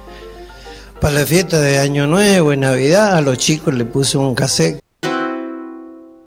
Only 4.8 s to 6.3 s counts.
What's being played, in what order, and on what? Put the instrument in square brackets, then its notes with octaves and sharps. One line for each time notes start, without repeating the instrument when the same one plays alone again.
[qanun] C4 E4 F#4 B4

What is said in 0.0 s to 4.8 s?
Para la fiesta de Año Nuevo y Navidad, a los chicos le puse un cassette